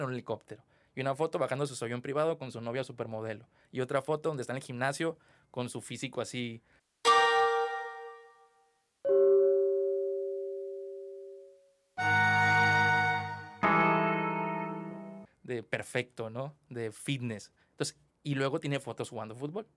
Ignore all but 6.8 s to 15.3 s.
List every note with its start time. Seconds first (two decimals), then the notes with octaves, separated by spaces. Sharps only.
7.05 A#4 G5 D6
9.05 G4 C#5
11.98 G#2 D#3 F#5 A#5
13.63 E3 G3 G#3 D#4 A4 E5 D#6